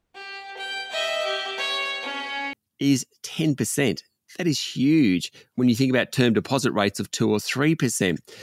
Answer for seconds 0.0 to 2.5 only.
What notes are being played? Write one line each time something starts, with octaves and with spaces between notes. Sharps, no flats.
G4
G5
D#5 E5
G4
C#5
C#4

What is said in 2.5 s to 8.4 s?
is 10%. That is huge when you think about term deposit rates of 2 or 3%.